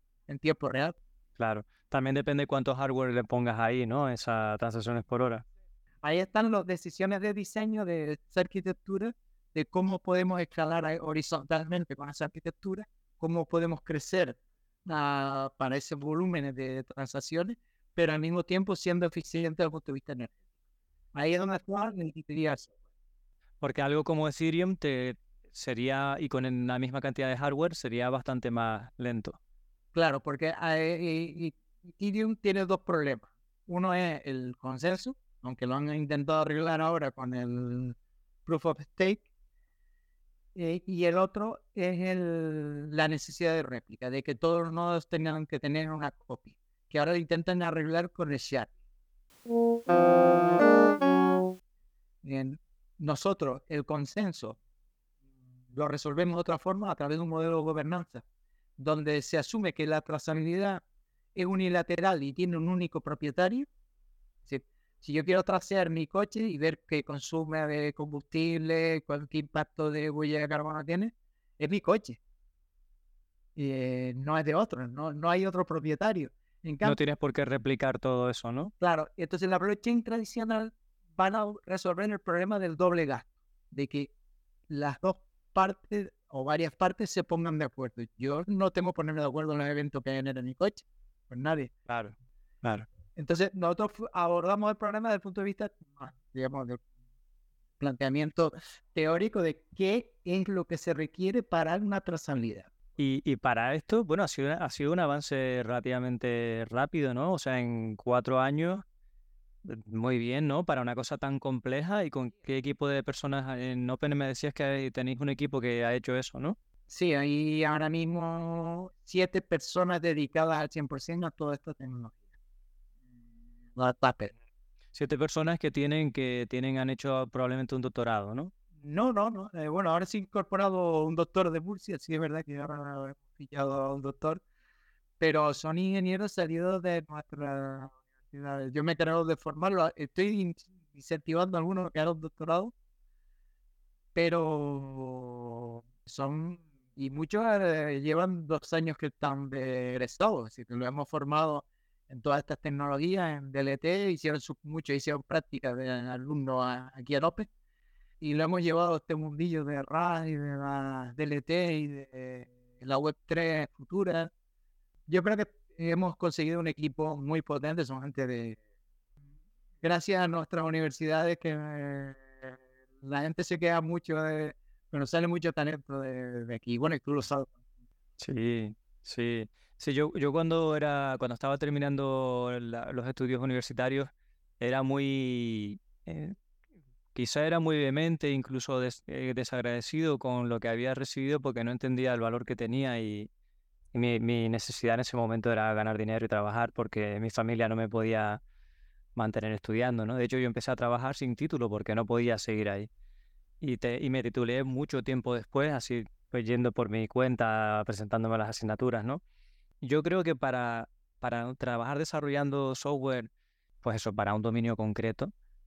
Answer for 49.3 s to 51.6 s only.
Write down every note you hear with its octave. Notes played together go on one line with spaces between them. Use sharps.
A#3
E3 F3 C4
G#3 A#3 D4
F#3 C#4